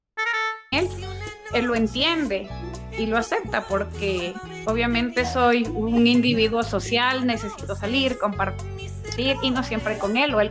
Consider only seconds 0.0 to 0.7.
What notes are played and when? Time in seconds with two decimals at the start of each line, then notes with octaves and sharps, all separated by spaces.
0.18 A4
0.26 A#4
0.33 A4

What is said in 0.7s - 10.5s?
él, él lo entiende y lo acepta porque obviamente soy un individuo social, necesito salir, compartir y no siempre con él o él